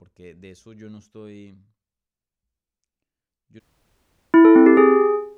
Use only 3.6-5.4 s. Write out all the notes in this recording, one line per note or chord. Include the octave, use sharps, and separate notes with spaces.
E4
A4
C4
G4
G#4